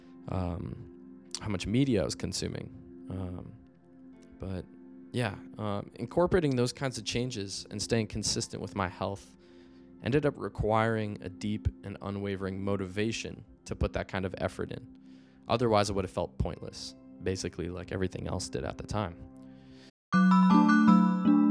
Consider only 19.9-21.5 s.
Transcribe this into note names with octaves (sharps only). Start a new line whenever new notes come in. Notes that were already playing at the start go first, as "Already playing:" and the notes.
F#3 D6 F#6
B5 E6
B5
A3 D4 A5 D6
D6 F#6
F#3 B5 E6
A3 D4